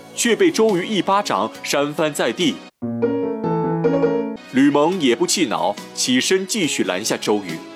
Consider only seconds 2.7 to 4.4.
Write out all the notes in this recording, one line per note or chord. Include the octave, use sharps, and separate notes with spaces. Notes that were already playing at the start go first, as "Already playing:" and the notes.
A#2
C#4 A#4
A3
E3 A4
E3
C#4 A#4
C#5
A3 A#4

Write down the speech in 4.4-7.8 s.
吕蒙也不气恼，起身继续拦下周瑜。